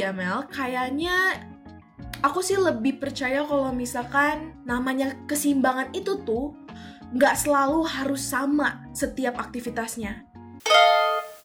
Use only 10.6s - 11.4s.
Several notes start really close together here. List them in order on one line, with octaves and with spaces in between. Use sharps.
A4 D#5 F5